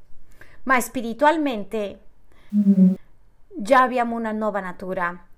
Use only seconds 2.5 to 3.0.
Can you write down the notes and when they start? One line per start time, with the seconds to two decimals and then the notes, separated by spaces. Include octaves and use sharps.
2.52 G#3
2.64 G3
2.75 F#3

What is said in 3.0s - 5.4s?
già abbiamo una nuova natura.